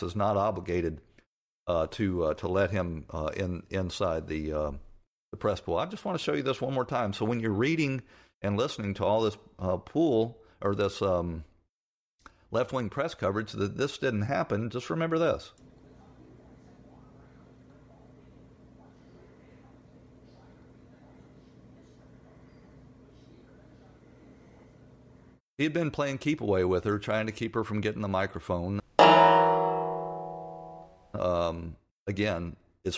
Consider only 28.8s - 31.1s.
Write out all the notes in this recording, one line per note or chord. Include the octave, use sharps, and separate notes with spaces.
E3 F#3 A#4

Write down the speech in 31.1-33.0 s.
Um, again, it's